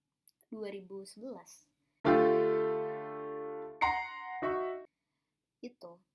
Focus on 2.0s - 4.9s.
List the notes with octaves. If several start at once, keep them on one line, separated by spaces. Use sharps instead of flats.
D3 A3 D4 F4 G4 A4
F#5 A#5 C6 C7 C#7
D#4 F#4 E5 C#6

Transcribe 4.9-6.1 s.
itu